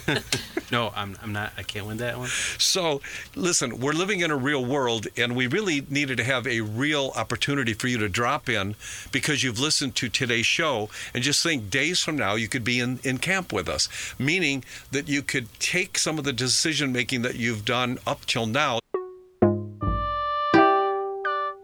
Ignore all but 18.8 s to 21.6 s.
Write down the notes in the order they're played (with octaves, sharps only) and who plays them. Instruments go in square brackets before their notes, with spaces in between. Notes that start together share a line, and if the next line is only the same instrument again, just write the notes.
[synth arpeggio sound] F#4
G#2 G#3 F4
[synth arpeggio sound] A1 G2 [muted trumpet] D5
[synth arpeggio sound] E4 E5 [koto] G4
[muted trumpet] D5 [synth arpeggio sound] F#6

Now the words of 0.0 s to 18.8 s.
No, I'm, I'm not. I can't win that one. so listen, we're living in a real world, and we really needed to have a real opportunity for you to drop in because you've listened to today's show. And just think days from now, you could be in, in camp with us, meaning that you could take some of the decision making that you've done up till now,